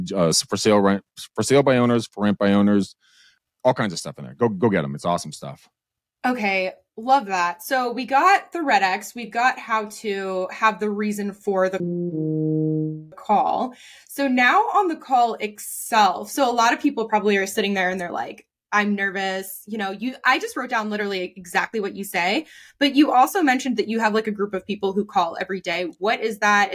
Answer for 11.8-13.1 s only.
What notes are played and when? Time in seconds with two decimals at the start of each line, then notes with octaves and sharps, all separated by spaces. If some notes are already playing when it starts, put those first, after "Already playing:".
Already playing: F3
12.12 D#3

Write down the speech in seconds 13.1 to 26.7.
call. So now on the call itself, so a lot of people probably are sitting there and they're like, I'm nervous. You know, you, I just wrote down literally exactly what you say, but you also mentioned that you have like a group of people who call every day. What is that?